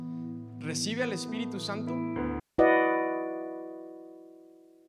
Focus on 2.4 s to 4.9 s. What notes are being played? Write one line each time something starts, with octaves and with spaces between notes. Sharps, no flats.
E4 F#4 B4 D5 D#5 F#5